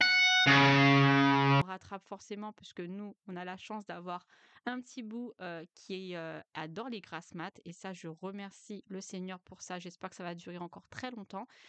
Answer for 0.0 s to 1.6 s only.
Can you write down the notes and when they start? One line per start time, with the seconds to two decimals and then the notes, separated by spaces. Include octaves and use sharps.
0.01 F#5
0.47 C#3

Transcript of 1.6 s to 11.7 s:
rattrape forcément puisque nous, on a la chance d'avoir un petit bout qui adore les grasses maths et ça, je remercie le Seigneur pour ça. J'espère que ça va durer encore très longtemps.